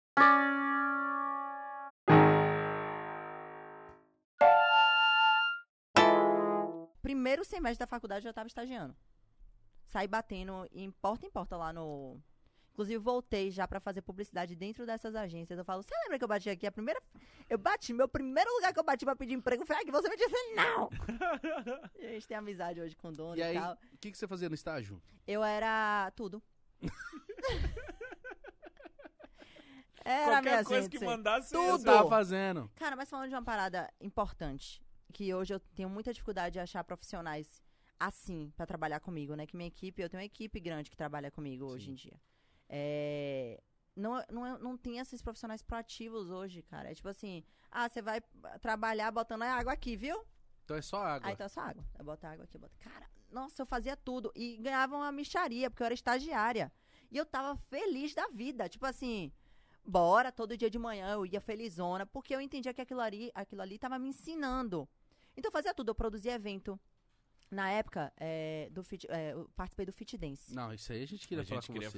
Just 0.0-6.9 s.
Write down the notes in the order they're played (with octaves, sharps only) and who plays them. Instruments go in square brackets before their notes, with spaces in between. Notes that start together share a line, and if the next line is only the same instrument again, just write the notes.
[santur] C#4 D5
[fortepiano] G#1 D#3 G#4
[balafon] D5 F5 F#5 [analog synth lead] A5 [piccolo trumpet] F6
[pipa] E3 [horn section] G#3 [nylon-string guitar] F4 [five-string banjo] A4 E5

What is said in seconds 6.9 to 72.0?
Primeiro semestre da faculdade eu já tava estagiando. Saí batendo em porta em porta lá no. Inclusive, voltei já pra fazer publicidade dentro dessas agências. Eu falo, você lembra que eu bati aqui? A primeira. Eu bati, meu primeiro lugar que eu bati pra pedir emprego foi aqui. Você me disse não! e a gente tem amizade hoje com o dono E e, aí, tal. o que, que você fazia no estágio? Eu era tudo. era Qualquer minha coisa gente. que mandasse Tudo. Tava fazendo. Cara, mas falando de uma parada importante, que hoje eu tenho muita dificuldade de achar profissionais assim pra trabalhar comigo, né? Que minha equipe, eu tenho uma equipe grande que trabalha comigo hoje em dia. É, Não, não, não tem esses profissionais proativos hoje, cara. É tipo assim, ah, você vai trabalhar botando água aqui, viu? Então é só água. Aí tá só água. Eu boto água aqui, eu boto. Cara, nossa, eu fazia tudo. E ganhava uma micharia, porque eu era estagiária. E eu tava feliz da vida. Tipo assim, bora, todo dia de manhã eu ia felizona, porque eu entendia que aquilo ali, aquilo ali tava me ensinando. Então eu fazia tudo. Eu produzia evento. Na época, é, do fit, é, eu participei do Fit Dance. Não, isso aí a gente queria A falar gente com queria você.